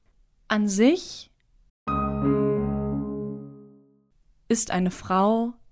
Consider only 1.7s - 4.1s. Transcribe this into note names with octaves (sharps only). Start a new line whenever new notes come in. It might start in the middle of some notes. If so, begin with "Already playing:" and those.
C#2 D#6
C#3 G#3
C#2
C#3 G#3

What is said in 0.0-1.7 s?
An sich